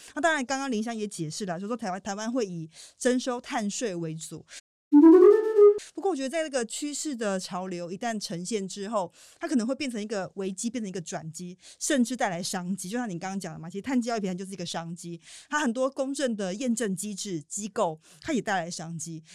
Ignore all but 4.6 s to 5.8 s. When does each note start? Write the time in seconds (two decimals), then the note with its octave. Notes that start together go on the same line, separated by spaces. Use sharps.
4.92 D4
5.01 E4
5.11 F#4
5.20 G#4
5.30 A4
5.43 A4
5.55 G#4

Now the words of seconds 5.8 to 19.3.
不过我觉得在这个趋势的潮流一旦呈现之后，它可能会变成一个危机，变成一个转机，甚至带来商机。就像你刚刚讲的嘛，其实碳交易平台就是一个商机，它很多公正的验证机制机构，它也带来商机。